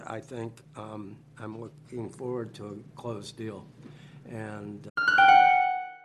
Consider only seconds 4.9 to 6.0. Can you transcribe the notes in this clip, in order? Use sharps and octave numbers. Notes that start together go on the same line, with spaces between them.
F6
F#6
G5
F#5